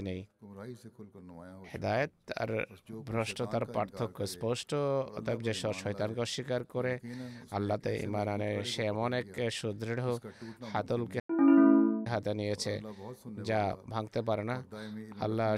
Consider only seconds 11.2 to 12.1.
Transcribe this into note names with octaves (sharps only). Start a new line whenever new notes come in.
E4
C#4
E4
A3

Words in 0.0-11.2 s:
নেই হেদায়ত আর ভ্রষ্টতার পার্থক্য স্পষ্ট অতএব যে শয়তানকে অস্বীকার করে আল্লাহতে ইমান সে এমন এক সুদৃঢ় হাতলকে